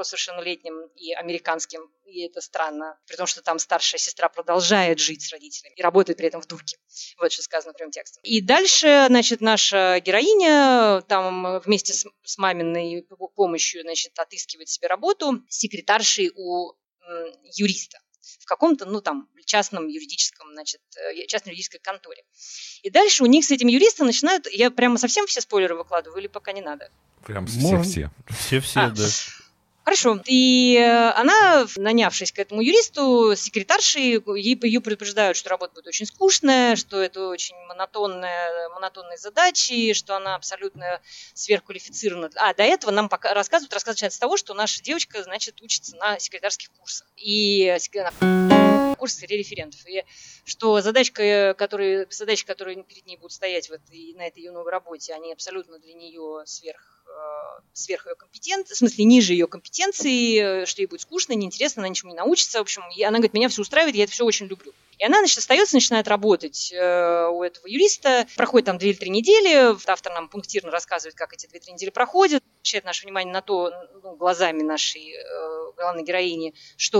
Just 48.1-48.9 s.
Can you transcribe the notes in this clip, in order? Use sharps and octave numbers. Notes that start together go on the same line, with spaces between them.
F#3
G#3 C#4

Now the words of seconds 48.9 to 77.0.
курсах референтов. И что задачка, которые, задачи, которые перед ней будут стоять в этой, на этой ее новой работе, они абсолютно для нее сверх сверх ее компетенции, в смысле ниже ее компетенции, что ей будет скучно, неинтересно, она ничему не научится. В общем, и она говорит, меня все устраивает, я это все очень люблю. И она, значит, остается, начинает работать э, у этого юриста. Проходит там две или три недели. Автор нам пунктирно рассказывает, как эти две-три недели проходят. Обращает наше внимание на то, ну, глазами нашей э, главной героини, что